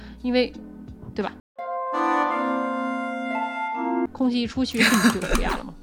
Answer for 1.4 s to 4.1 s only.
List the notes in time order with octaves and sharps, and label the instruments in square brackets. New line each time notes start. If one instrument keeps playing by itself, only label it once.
[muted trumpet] C5 [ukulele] F5
[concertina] B3 D4 D5 [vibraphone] E4
[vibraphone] A#3 C4 [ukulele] D5 [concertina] F5
[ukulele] E5 A5
[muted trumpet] A#3 [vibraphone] C4 E4 F4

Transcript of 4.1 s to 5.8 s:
空气一出去，你就负压了嘛。